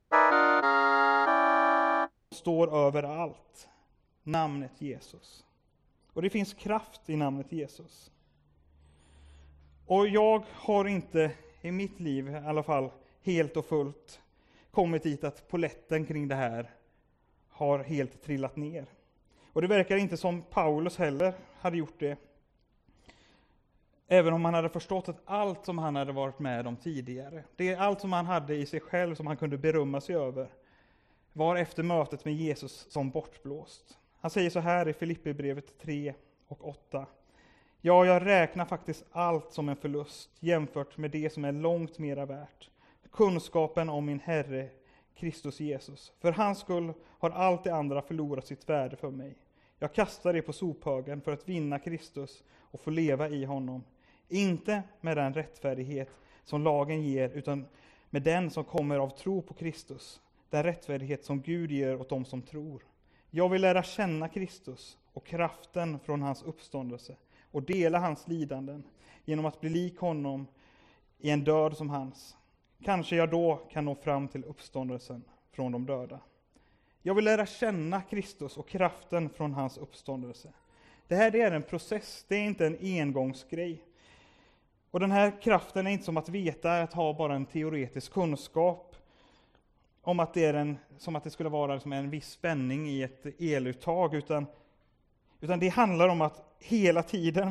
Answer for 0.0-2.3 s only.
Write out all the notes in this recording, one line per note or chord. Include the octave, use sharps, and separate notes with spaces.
D#4 A#4 B4 D5 E5 G#5
D4 F4 A#4 D#5 F5 F#5
C#4 G#4 F5 A#5
C#4 E4 D5 G5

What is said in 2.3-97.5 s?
står över allt. Namnet Jesus. Och det finns kraft i namnet Jesus. Och jag har inte i mitt liv i alla fall helt och fullt kommit dit att poletten kring det här har helt trillat ner. Och det verkar inte som Paulus heller hade gjort det. Även om han hade förstått att allt som han hade varit med om tidigare, det är allt som han hade i sig själv som han kunde berömma sig över, var efter mötet med Jesus som bortblåst. Han säger så här i Filipperbrevet 3 och 8. Ja, jag räknar faktiskt allt som en förlust jämfört med det som är långt mera värt. Kunskapen om min Herre Kristus Jesus. För hans skull har allt det andra förlorat sitt värde för mig. Jag kastar det på sophögen för att vinna Kristus och få leva i honom. Inte med den rättfärdighet som lagen ger, utan med den som kommer av tro på Kristus. Den rättfärdighet som Gud ger åt dem som tror. Jag vill lära känna Kristus och kraften från hans uppståndelse och dela hans lidanden genom att bli lik honom i en död som hans. Kanske jag då kan nå fram till uppståndelsen från de döda. Jag vill lära känna Kristus och kraften från hans uppståndelse. Det här det är en process, det är inte en engångsgrej. Och den här kraften är inte som att veta, att ha bara en teoretisk kunskap om att det, är en, som att det skulle vara liksom en viss spänning i ett eluttag, utan, utan det handlar om att hela tiden